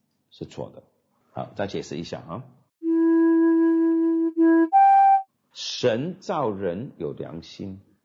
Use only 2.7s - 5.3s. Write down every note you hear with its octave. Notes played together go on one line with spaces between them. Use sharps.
E4
E4
G5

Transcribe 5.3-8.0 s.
神造人有良心，